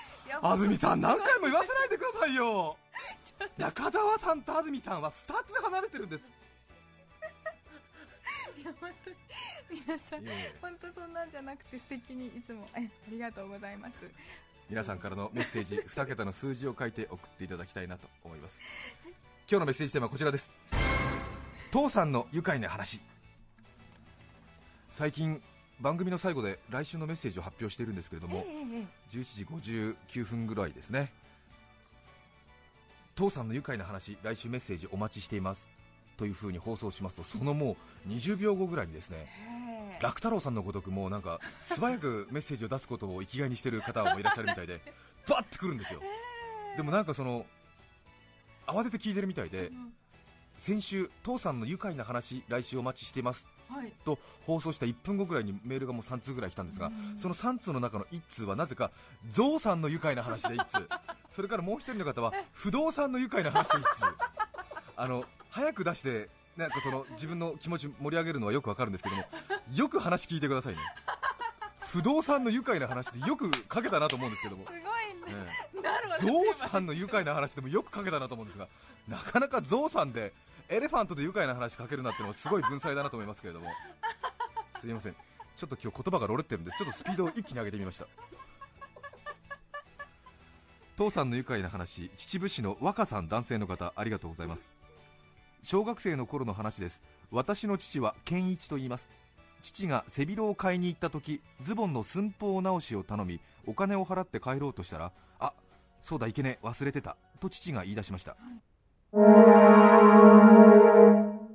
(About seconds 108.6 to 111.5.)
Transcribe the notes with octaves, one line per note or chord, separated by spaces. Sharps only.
G#3 A3 A#4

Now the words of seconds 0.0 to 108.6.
や安住さん何回も言わせないでくださいよ。中澤さんと安住さんは2つ離れてるんです。いや本当に皆さん本当そんなんじゃなくて素敵にいつもえありがとうございます 皆さんからのメッセージ 2桁の数字を書いて送っていただきたいなと思います。今日のメッセージテーマはこちらです。父さんの愉快な話。最近 番組の最後で来週のメッセージを発表しているんですけれども、えええ11時59分ぐらいですね。父さんの愉快な話来週メッセージお待ちしています。という風に放送しますとそのもう20秒後ぐらいにですねええ楽太郎さんのごとくもうなんか素早くメッセージを出すことを生きがいにしてる方もいらっしゃるみたいで バッてくるんですよ。でもなんかその慌てて聞いてるみたいでうん先週父さんの愉快な話来週お待ちしています。はい。と放送した1分後ぐらいにメールがもう3通ぐらい来たんですがその3通の中の1通はなぜか ゾウさんの愉快な話で1通。それからもう1人の方は不動産の愉快な話で1通。あの早く出してなんかその自分の気持ち盛り上げるのはよくわかるんですけどもよく話聞いてくださいね。不動産の愉快な話でよく書けたなと思うんですけども。すごいね。ゾウさんの愉快な話でもよく書けたなと思うんですがなかなかゾウさんでエレファントで愉快な話書けるなってのはすごい文才だなと思いますけれども。すいません。ちょっと今日言葉がロレってるんです。ちょっとスピードを一気に上げてみました。父さんの愉快な話秩父市の若さん男性の方ありがとうございます小学生の頃の話です。私の父は健一と言います。父が背広を買いに行った時ズボンの寸法直しを頼みお金を払って帰ろうとしたらあそうだいけねえ忘れてたと父が言い出しました。